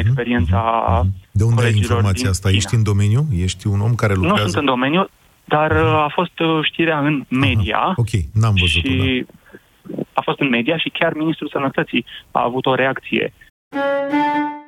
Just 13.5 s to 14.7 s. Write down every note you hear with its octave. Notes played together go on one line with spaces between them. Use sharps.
C#4
D4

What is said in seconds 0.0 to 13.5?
experiența De unde ai informația asta? China. Ești în domeniu? Ești un om care lucrează? Nu sunt în domeniu, dar uh, a fost uh, știrea în media. Aha. Ok, n-am văzut și da. A fost în media și chiar Ministrul Sănătății a avut o reacție